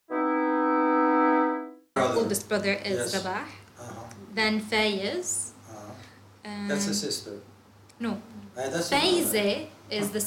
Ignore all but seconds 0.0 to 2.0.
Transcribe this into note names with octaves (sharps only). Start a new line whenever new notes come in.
B3 C4 D#4 E4